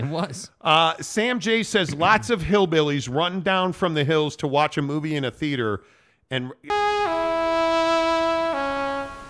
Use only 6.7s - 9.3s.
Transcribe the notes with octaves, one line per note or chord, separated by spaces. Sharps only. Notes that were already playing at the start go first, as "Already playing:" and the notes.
Already playing: G#4
E4
C#4